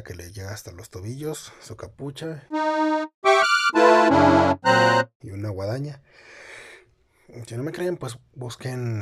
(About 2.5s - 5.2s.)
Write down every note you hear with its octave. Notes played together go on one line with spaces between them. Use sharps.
D#4
G4 E5 G5 C#6 D6
D6 F6 F#6
A3 E4 F4 B4 A5
F#2 C#3 C#4 D4 E4
A#2 F#3 C4 C5 A#5 F#6